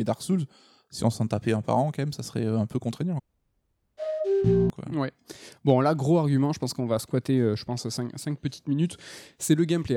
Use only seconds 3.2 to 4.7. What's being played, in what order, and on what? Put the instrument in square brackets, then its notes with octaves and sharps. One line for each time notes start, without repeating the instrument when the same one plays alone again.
[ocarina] D#5
G4
[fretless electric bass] A#1 [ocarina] G4